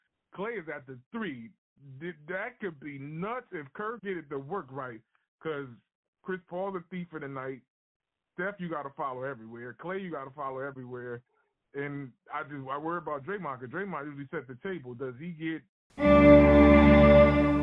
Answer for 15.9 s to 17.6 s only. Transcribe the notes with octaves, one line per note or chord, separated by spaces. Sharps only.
D2 D3 G3 D4
D4